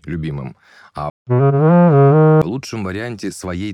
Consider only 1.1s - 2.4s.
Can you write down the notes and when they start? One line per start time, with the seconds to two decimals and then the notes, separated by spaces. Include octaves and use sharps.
1.30 B2
1.40 C#3
1.51 C#3
1.61 D#3
1.71 F3
1.92 C#3
2.13 D#3